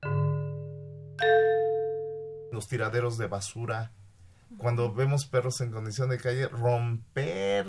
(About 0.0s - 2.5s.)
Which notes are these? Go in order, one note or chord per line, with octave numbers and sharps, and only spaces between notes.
G#2 D3
A4 F5 G6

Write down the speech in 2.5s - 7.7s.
los tiraderos de basura, cuando vemos perros en condición de calle, romper